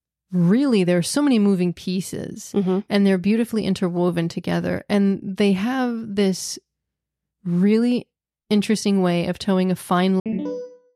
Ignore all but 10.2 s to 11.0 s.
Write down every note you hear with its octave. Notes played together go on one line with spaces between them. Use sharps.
A3
F#3
D4
B4